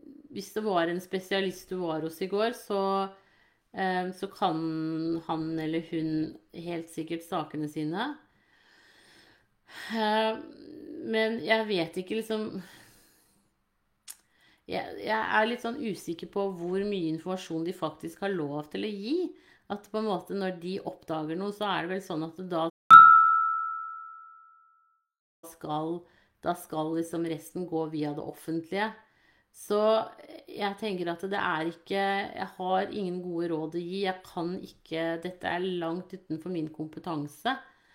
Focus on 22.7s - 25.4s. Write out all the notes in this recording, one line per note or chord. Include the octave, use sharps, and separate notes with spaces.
E6 F6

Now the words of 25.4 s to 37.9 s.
skal, da skal liksom resten gå via det offentlige. Så jeg tenker at det er ikke Jeg har ingen gode råd å gi. Jeg kan ikke Dette er langt utenfor min kompetanse.